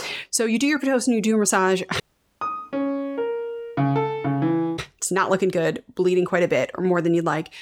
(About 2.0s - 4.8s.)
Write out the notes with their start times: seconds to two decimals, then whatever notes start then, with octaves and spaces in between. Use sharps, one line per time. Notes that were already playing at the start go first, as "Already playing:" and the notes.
2.41 D#6
2.73 C#4
3.18 A#4
3.77 C#3
3.96 A4
4.24 C#3
4.42 E3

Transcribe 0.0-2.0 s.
So you do your Pitocin, you do a massage,